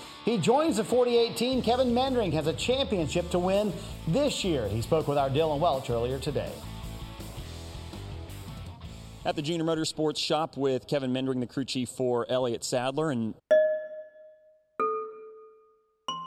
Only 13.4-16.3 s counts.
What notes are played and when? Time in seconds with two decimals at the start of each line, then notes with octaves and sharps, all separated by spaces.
13.51 D#5
14.80 A4
16.08 C6